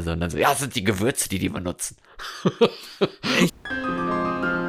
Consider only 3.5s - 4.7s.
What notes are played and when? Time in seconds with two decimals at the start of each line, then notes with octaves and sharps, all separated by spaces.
3.65 G#6
3.70 C4 G6
3.84 F3 D#6
3.98 D6
4.07 G#3 C6
4.25 C4 D#6
4.43 F3 F6